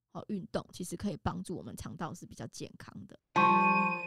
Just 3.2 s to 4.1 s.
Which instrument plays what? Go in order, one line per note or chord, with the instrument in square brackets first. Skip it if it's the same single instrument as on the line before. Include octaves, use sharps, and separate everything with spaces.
[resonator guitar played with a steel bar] F3 [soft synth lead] G3 [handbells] A5 C#6 [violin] D#7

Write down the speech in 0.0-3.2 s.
哦，运动，其实可以帮助我们肠道是比较健康的。